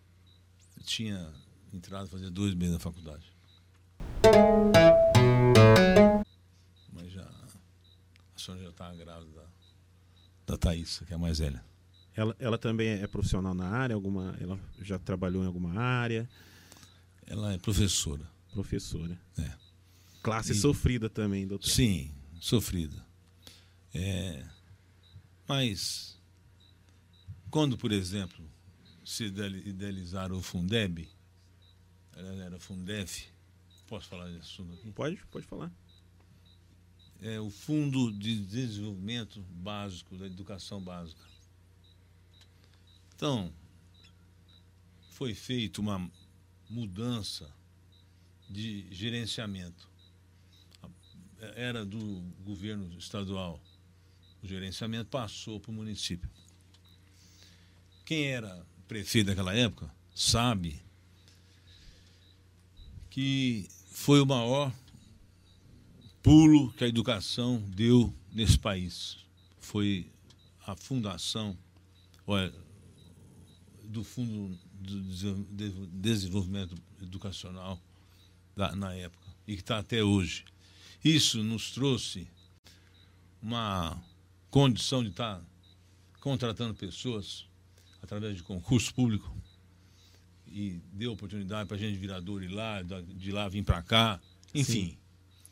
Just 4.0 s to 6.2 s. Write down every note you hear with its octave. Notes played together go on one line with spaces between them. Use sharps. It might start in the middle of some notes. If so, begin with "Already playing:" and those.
A3
G#3
E3
B2
A2
F#3
G#3